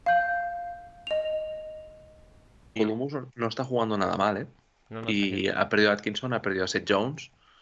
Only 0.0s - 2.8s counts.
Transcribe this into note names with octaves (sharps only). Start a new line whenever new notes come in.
F5 G6
D#5 F7